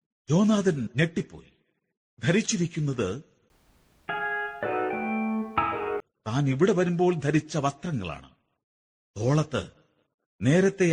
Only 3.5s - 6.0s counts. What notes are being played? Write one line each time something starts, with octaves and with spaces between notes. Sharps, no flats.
G#4 F5 G#5
D#4 F#4 A4 B4 D5
A3 G5
E4 G#5 A#5 D#6 E6
D#4 F#4 G#4 A#4 D#5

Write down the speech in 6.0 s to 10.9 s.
താൻ ഇവിടെ വരുമ്പോൾ ധരിച്ച വസ്ത്രങ്ങളാണ്. തോളത്ത് നേരത്തെ